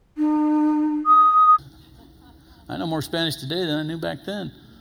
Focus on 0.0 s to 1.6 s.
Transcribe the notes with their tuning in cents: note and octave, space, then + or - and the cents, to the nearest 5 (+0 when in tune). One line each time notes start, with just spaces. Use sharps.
D#4 -45
D#6 +10